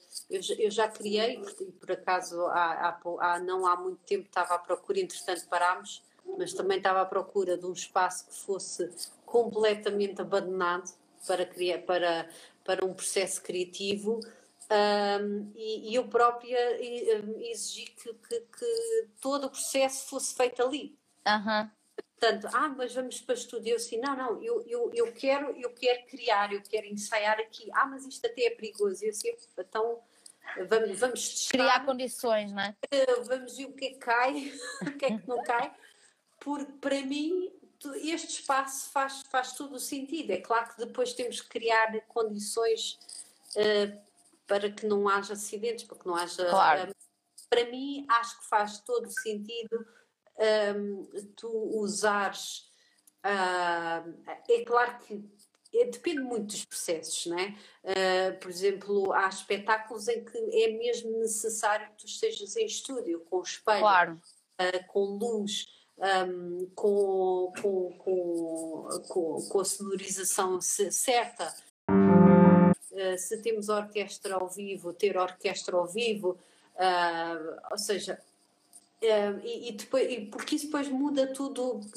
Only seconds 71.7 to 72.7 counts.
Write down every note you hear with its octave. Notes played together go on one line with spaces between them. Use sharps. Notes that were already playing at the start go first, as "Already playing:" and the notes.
G2
F3
F3
G2